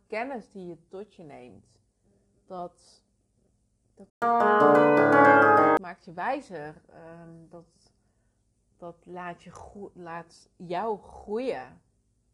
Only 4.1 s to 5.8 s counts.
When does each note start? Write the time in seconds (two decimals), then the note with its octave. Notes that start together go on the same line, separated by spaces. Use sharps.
4.22 A#3
4.40 G#3
4.60 D3
4.75 B4
4.97 A2
5.12 C#4
5.25 C5
5.42 G#4
5.57 D#3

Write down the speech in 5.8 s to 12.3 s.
maakt je wijzer. Um, dat, dat laat, je laat jou groeien.